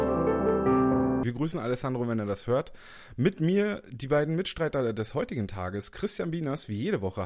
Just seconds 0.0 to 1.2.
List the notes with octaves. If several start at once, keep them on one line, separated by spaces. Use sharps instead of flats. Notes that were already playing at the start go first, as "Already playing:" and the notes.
Already playing: D2 C3 G3 A4 C5 D5
G4
E3
A4
G3
A4
C3 G4
D2